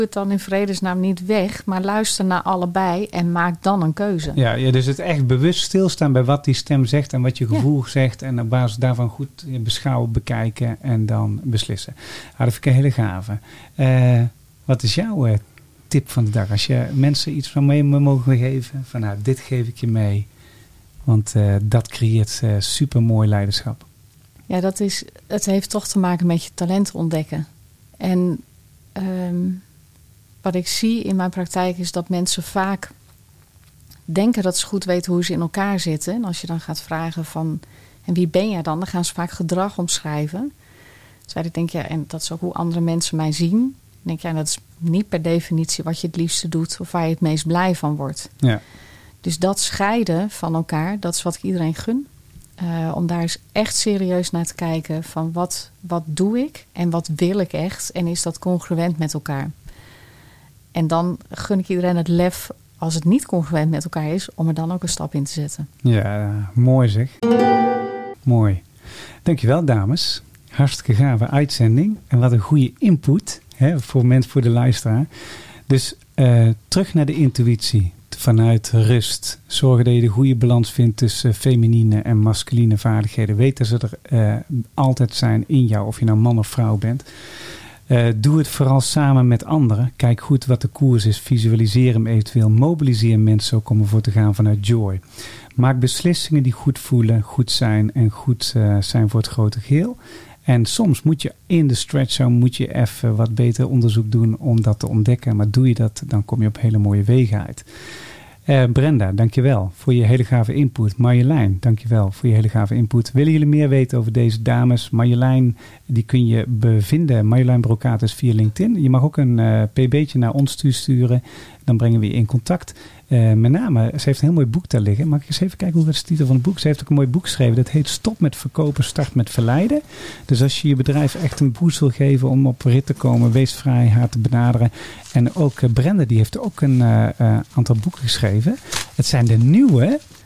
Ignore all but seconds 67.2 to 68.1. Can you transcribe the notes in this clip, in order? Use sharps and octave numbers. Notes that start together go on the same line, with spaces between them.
A#3
B3
G4